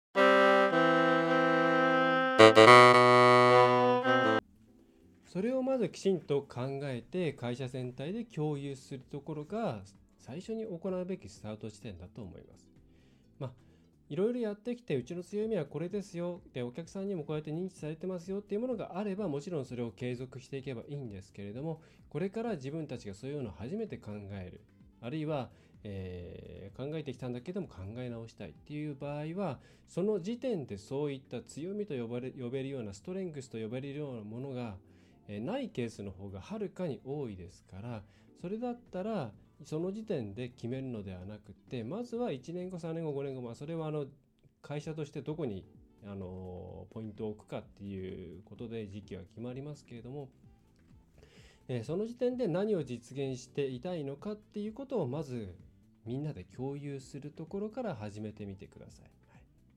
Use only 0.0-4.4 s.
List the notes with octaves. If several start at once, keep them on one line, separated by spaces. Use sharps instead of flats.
G3 C4
E3 C4
C4
A2
A2
B2
B2
B3
B2 C4
A2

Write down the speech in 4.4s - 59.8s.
それをまずきちんと考えて会社全体で共有するところが最初に行うべきスタート地点だと思います。まあいろいろやってきてうちの強みはこれですよでお客さんにもこうやって認知されてますよっていうものがあればもちろんそれを継続していけばいいんですけれどもこれから自分たちがそういうのを初めて考えるあるいは、えー、考えてきたんだけども考え直したいっていう場合はその時点でそういった強みと呼ばれ呼べるようなストレングスと呼ばれるようなものが、え、ないケースの方がはるかに多いですからそれだったら その時点で決めるのではなくてまずは1年後3年後5年後、まあ、それはあの 会社としてどこにあのポイントを置くかっていうことで時期は決まりますけれども、えー、その時点で何を実現していたいのかっていうことをまずみんなで共有するところから始めてみてください。